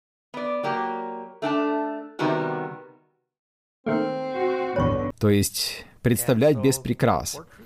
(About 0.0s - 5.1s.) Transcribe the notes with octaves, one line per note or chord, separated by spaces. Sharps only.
B3 D5
F#3 A#3 G4
A3 D4 G5 A5
C3 D#3 G3 B3 F#4
D#3 A3 A#3 C4
F#4
A1 E2 G2 B2 D3 B4 C#5 C#6